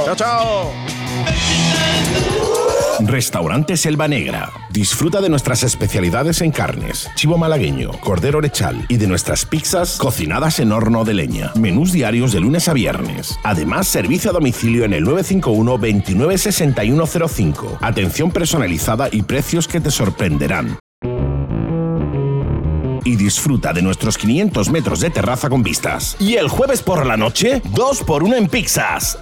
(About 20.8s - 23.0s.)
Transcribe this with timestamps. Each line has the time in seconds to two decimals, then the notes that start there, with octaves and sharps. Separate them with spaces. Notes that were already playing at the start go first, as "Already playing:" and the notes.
21.04 B2
21.18 C#2
21.49 A1
21.69 E3
21.98 D2
22.13 C#3
22.43 D1
22.64 D#2
22.84 C3